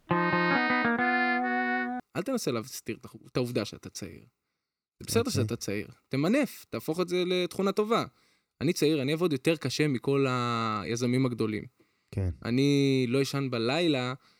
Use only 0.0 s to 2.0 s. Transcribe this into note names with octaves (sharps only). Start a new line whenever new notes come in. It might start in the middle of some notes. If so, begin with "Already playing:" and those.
F3 D#4
F3
C#4
B3
B3
A#3
B3 F4
F#4